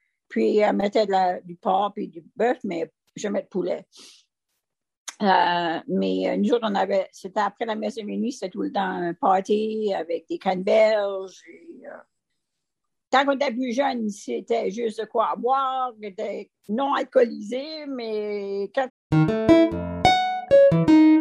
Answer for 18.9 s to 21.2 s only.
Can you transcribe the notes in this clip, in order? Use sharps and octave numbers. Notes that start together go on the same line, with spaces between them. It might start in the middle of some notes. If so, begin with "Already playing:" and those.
D#3
A3
E4
F2
F#5
C#5
E3
D#4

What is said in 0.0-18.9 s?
Puis elle mettait du porc et du bœuf, mais jamais de poulet. Euh, mais euh, nous autres, on avait, c'était après la messe de minuit, c'était tout le temps un party avec des canneberges. Et, euh, quand on était plus jeune, c'était juste de quoi boire, était non alcoolisé, mais quand